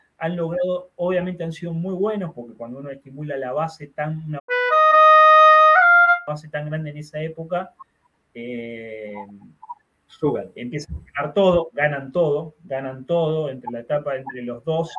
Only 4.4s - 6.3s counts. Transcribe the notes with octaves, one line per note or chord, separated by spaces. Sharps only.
B4
D#5
D#5
F#5
F5
F5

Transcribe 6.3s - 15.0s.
base tan grande en esa época, eh, suben, empiezan a ganar todo, ganan todo, ganan todo, entre la etapa entre los 12